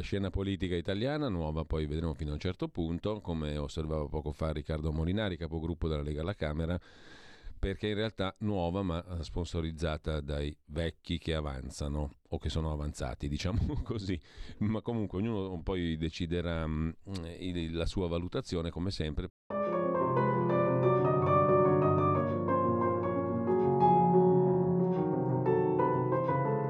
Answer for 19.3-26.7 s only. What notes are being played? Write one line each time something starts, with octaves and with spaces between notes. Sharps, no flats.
G#3 D5 D6
F3
C#5 C#6
C4
C5 C6
C3
G#3 B4 B5
F3
C4 D5 D6
C3
F#3 D5 D6
D3
D#5 D#6
G2
C#6
D5 D6
G2
F#3 D5 D6
D3 C#5 C#6
G2 D#5 D#6
G2 D5 D6
A#3 C#5 C#6
F3
C#4 C5 C6
A#2
A#3 C5 C6
F3
C#5 C#6
C#4
A#2
F#3 G#4 G#5
C#3
F2 G#4 G#5
F2
F#3
C#3
F2
F2
F#3
D#3
C3
C3
F#3 A4 A5
D#3
C3 B4 B5
C3
E3 C5 C6
C#3 B4 B5
G#3 A4 A5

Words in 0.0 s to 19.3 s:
scena politica italiana, nuova poi vedremo fino a un certo punto, come osservava poco fa Riccardo Molinari, capogruppo della Lega alla Camera, perché in realtà nuova ma sponsorizzata dai vecchi che avanzano o che sono avanzati, diciamo così. Ma comunque ognuno poi deciderà mm, la sua valutazione, come sempre.